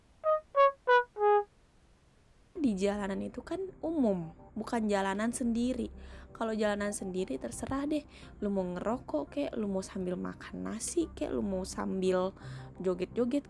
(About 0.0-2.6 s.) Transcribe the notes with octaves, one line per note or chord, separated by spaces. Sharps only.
D#5
C#5
B4
G#4